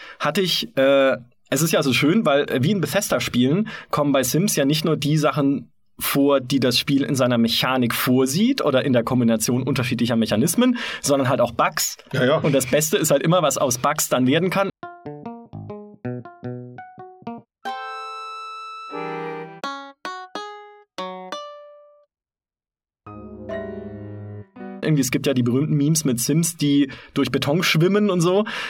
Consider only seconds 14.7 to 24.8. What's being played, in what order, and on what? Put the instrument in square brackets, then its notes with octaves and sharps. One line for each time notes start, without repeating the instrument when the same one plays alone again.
[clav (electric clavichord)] F4
D3
A#3
G#1
G#3
B2
F4
B2
F#5
F#4
A#3
[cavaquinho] A4 C5 G5 [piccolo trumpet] E6
[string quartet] E3 G3 [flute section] D4 G#4 A#4
[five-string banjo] C#4
F#4
G#4
F#3
D5
[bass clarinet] D2 [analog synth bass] G#2 [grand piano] D#6
[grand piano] G3 F#4 A#6 [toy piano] D#5 E5 C6
[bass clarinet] G3 [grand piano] B3 F#4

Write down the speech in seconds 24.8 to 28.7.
Irgendwie, es gibt ja die berühmten Memes mit Sims, die durch Beton schwimmen und so.